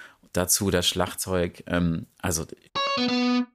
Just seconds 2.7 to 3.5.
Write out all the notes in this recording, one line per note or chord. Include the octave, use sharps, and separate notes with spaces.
C#5
C#5
B3
B3